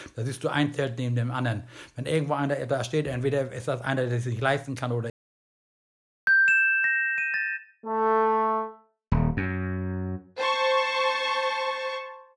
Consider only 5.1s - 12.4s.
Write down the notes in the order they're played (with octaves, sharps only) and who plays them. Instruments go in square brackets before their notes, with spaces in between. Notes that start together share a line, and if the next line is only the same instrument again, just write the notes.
[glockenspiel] G6
E7
A#6
D#7
A6
[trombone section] A3
[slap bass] D#1
F#2
[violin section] C5 A5 C#6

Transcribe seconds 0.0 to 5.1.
da siehst du ein Zelt neben dem anderen. Wenn irgendwo einer da steht, entweder ist das einer, der es sich leisten kann oder